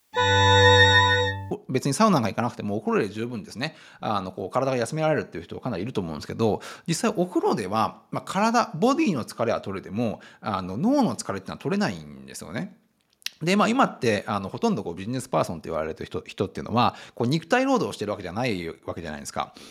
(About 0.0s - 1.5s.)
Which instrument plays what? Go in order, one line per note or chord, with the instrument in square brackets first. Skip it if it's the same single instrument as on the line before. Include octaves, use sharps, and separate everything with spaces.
[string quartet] G2 A5 A#6 [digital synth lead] B4